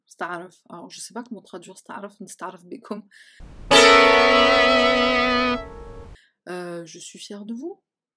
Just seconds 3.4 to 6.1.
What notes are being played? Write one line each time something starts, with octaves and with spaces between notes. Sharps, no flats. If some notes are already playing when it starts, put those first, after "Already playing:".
B3 C#4 A4 A#4 E5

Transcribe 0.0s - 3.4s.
alors je sais pas comment traduire staraf, staraf bekom,